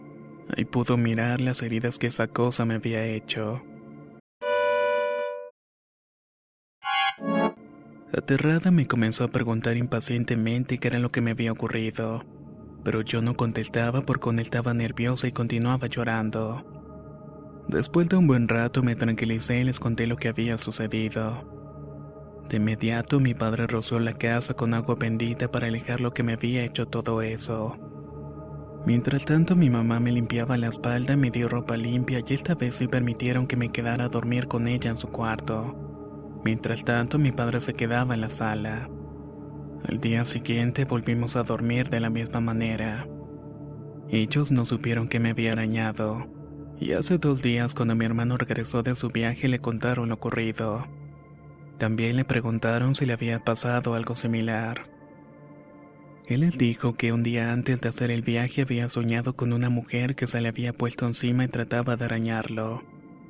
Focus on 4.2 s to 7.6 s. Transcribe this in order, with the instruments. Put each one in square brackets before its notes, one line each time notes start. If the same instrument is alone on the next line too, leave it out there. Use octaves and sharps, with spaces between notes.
[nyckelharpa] B4 D5
[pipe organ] G5 G#5 C6 C#6 F6 F#6
F3 G#3 A3 C#4 C#5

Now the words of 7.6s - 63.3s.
Aterrada me comenzó a preguntar impacientemente qué era lo que me había ocurrido, pero yo no contestaba porque él estaba nerviosa y continuaba llorando. Después de un buen rato me tranquilicé y les conté lo que había sucedido. De inmediato mi padre roció la casa con agua bendita para alejar lo que me había hecho todo eso. Mientras tanto mi mamá me limpiaba la espalda, me dio ropa limpia y esta vez sí permitieron que me quedara a dormir con ella en su cuarto. Mientras tanto mi padre se quedaba en la sala. Al día siguiente volvimos a dormir de la misma manera. Ellos no supieron que me había arañado, y hace dos días cuando mi hermano regresó de su viaje le contaron lo ocurrido. También le preguntaron si le había pasado algo similar. Él les dijo que un día antes de hacer el viaje había soñado con una mujer que se le había puesto encima y trataba de arañarlo.